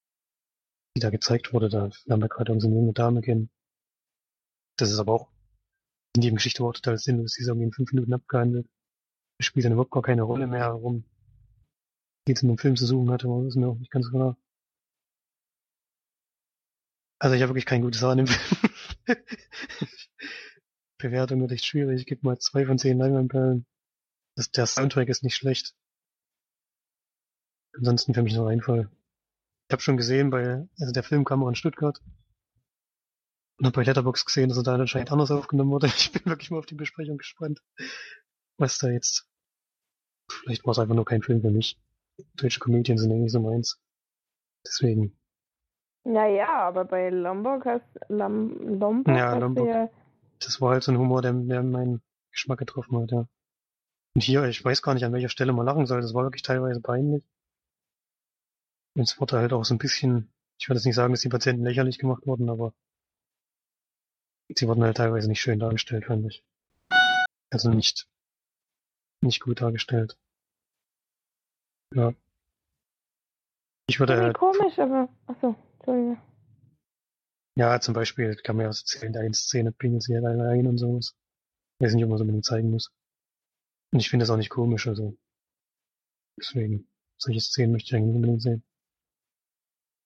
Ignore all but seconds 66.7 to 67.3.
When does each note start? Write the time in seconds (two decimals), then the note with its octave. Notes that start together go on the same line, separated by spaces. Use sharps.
66.92 F#5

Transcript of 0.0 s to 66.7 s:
die da gezeigt wurde, da lernen wir gerade unsere junge Dame kennen. Das ist aber auch in die Geschichte auch total sinnlos. Die ist irgendwie in fünf Minuten abgehandelt. Das spielt dann überhaupt gar keine Rolle mehr, warum die jetzt in dem Film zu suchen hatte, das ist mir auch nicht ganz klar. Also ich habe wirklich kein gutes Haar an dem Film. Bewertung wird echt schwierig. Ich gebe mal zwei von zehn Leinwandperlen. Der Soundtrack ist nicht schlecht. Ansonsten für mich nur Reinfall. Ich habe schon gesehen, bei, also der Film kam auch in Stuttgart. Und habe bei Letterbox gesehen, dass er da anscheinend anders aufgenommen wurde. Ich bin wirklich mal auf die Besprechung gespannt. Was da jetzt. Vielleicht war es einfach nur kein Film für mich. Deutsche Komödien sind eigentlich so meins. Deswegen. Naja, aber bei Lombok hast, Lam, Lombok Ja, hast Lombok. ja Das war halt so ein Humor, der, der meinen Geschmack getroffen hat, ja. Und hier, ich weiß gar nicht, an welcher Stelle man lachen soll. Das war wirklich teilweise peinlich. Und es wurde halt auch so ein bisschen, ich würde jetzt nicht sagen, dass die Patienten lächerlich gemacht wurden, aber sie wurden halt teilweise nicht schön dargestellt, fand ich.